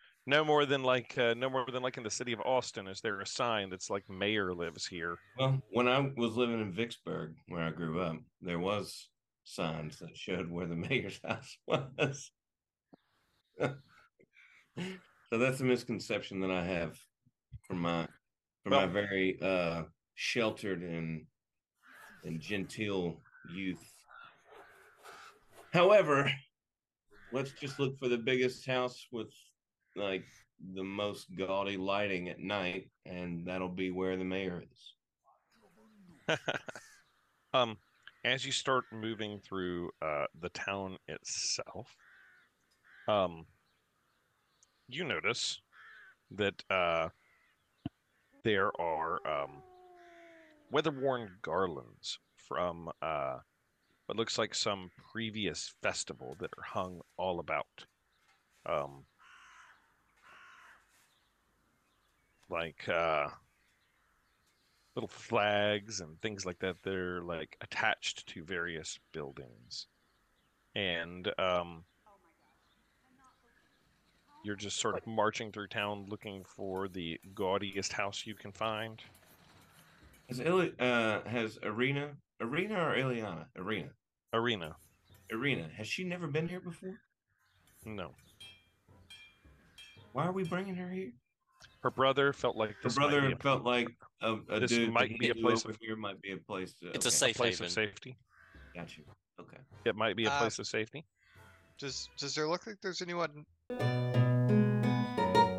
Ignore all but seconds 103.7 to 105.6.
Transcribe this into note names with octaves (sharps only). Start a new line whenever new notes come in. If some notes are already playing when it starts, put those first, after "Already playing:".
Already playing: B3
B2 D5
B2
G#3
B3
F#2 A#4
A#4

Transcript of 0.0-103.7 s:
no more than like uh, no more than like in the city of Austin. Is there a sign that's like mayor lives here? Well, when I was living in Vicksburg, where I grew up, there was signs that showed where the mayor's house was. so that's a misconception that I have from my from my very uh sheltered and and genteel youth. However, let's just look for the biggest house with like the most gaudy lighting at night, and that'll be where the mayor is. Um, as you start moving through uh, the town itself, um, you notice that uh, there are um, weather-worn garlands from uh, what looks like some previous festival that are hung all about. Um, like uh, little flags and things like that. They're like attached to various buildings, and um, you're just sort of marching through town looking for the gaudiest house you can find. Has Ili- uh has Arena Arena or Ileana Arena Arena, Arena has she never been here before? no. Why are we bringing her here? Her brother felt like Her this might brother be a- felt like a, a This dude might be a place over of- here might be a place. To, It's a okay, safe place haven. of safety. Got you. Okay. It might be a Uh, place of safety. Does, does there look like there's anyone